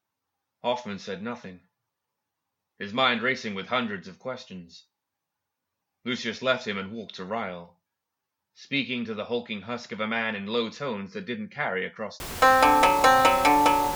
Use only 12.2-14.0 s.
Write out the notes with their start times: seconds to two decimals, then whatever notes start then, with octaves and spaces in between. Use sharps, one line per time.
12.42 C4
12.62 D3
12.83 F#3
13.04 C4
13.25 F#3
13.45 D3
13.66 F#3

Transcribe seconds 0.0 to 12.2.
Hoffman said nothing, his mind racing with hundreds of questions. Lucius left him and walked to Ryle, speaking to the hulking husk of a man in low tones that didn't carry across